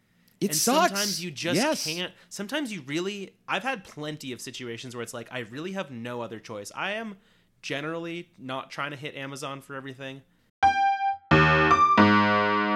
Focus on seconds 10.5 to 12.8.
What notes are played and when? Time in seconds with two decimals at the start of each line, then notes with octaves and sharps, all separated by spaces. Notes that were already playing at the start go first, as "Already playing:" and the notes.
10.63 G5
11.31 D#2
11.71 D6
11.98 G#2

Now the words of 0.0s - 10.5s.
It and sucks. sometimes you just Yes. can't sometimes you really I've had plenty of situations where it's like I really have no other choice. I am generally not trying to hit Amazon for everything.